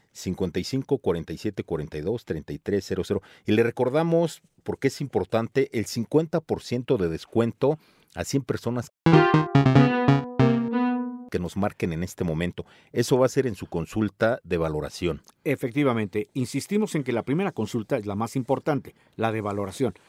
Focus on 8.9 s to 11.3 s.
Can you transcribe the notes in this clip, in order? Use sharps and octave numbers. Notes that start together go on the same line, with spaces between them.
E3
D#3 F4 G4
D#3
C#3
C3
C#3 B3
C#3
C3 A#3
B3